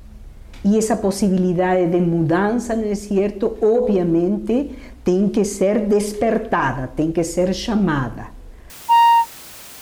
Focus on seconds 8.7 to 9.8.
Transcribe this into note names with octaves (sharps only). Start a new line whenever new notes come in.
A#5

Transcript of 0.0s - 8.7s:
E essa possibilidade de mudança, não é certo? Obviamente tem que ser despertada, tem que ser chamada.